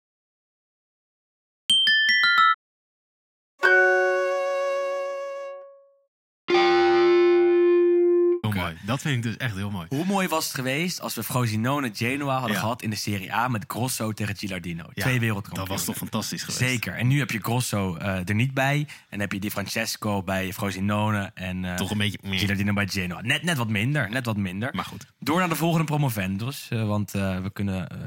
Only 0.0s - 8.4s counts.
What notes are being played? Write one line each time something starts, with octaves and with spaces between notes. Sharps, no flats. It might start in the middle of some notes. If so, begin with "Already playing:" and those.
G7
A6
B6
F6
E6
F#4 C#5 G6
F4 G5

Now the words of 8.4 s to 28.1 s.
Echt heel mooi. Dat vind ik dus echt heel mooi. Hoe mooi was het geweest als we Frosinone Genoa hadden Ja. gehad in de Serie A met Grosso tegen Gilardino. Ja, Twee wereldkampioenen. Dat was toch fantastisch geweest. Zeker. En nu heb je Grosso eh, er niet bij. En heb je Di Francesco bij Frosinone. En eh, Toch een beetje meer. Gilardino bij Genoa. Net, net wat minder. Net wat minder. Maar goed. Door naar de volgende promovendos. eh, want we kunnen...